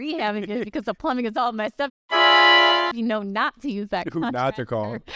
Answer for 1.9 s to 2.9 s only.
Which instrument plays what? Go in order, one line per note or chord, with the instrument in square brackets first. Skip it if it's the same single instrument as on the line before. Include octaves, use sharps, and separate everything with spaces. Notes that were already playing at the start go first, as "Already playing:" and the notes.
[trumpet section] C#4 D5 B5 [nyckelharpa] F4 [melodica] G#4 E5 G#5